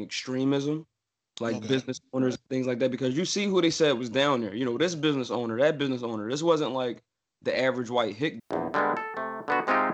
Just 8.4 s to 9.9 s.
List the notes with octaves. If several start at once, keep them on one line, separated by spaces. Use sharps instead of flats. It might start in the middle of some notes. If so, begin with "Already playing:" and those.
A#1 E2
D3 G3 G#3 A#3 B3
A4
C3 A3
D3 B3 F#4
C3 G#3 C4 D#4 F4 G4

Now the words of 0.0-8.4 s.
extremism, like Okay. business owners, things like that. Because you see who they said was down there. You know, this business owner, that business owner. This wasn't like the average white hick